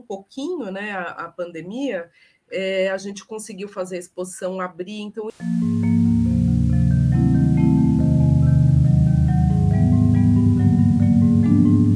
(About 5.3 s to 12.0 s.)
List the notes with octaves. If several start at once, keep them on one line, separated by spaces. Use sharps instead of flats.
F3 A#3
G#2
F3 A#3
D2
C3 F3
D2
C3 F3
D#3
F#3 A3 C4 E4
D#3
F#3 A3 C4 E4
E2
C3 D#3
E2
C3 D#3
D#2
D#3 F#3
D#2
D#3 F#3
G#2
E3 G3 B3
G#2
E3 G3 B3
G2
D3 F#3 A#3
G2
D3 F#3 A#3
G#2
F3 G#3 B3 D4
G#2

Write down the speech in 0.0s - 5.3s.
pouquinho né, a, a pandemia, é, a gente conseguiu fazer a exposição abrir, então